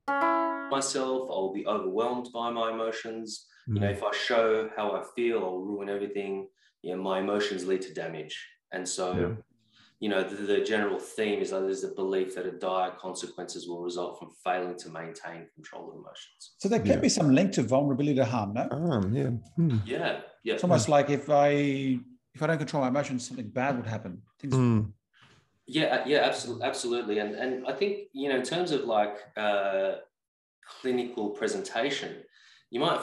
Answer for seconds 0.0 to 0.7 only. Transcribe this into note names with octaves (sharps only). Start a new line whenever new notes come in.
C#4
E4